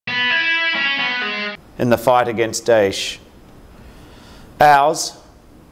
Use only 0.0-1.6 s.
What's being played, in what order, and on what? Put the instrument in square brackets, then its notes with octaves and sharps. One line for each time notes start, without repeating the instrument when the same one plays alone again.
[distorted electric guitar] B3
E4
C#4
B3
G#3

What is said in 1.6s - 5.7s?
in the fight against Daesh. Ours,